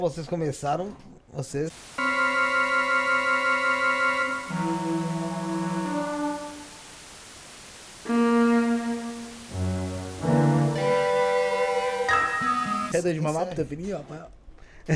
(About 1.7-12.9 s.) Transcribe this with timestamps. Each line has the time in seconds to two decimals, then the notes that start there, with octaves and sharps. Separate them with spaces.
1.98 C4 C#5 B5 F6
4.50 E3 F#3
5.84 D4
8.07 A#3
9.51 F#2
10.22 D3 E3 A#3
10.76 B4 D5 G5
12.09 D#6 E6 G#6 A#6
12.42 B3
12.66 G#3